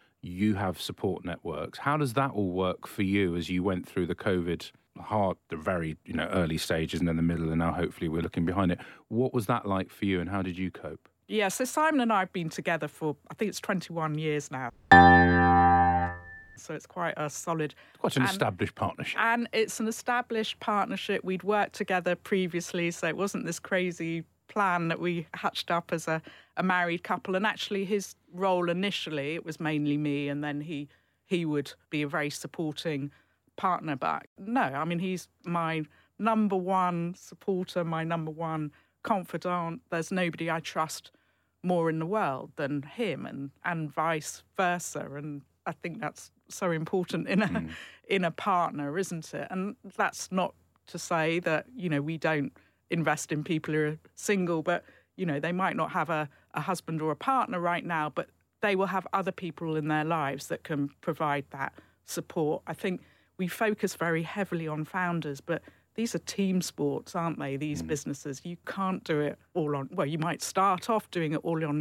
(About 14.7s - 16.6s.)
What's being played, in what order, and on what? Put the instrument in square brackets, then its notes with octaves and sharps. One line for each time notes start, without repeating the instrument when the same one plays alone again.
[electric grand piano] F2 G5 A6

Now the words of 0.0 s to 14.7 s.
you have support networks. How does that all work for you as you went through the COVID hard, the very you know early stages and then the middle, and now hopefully we're looking behind it. What was that like for you, and how did you cope? Yeah, so Simon and I have been together for I think it's 21 years now,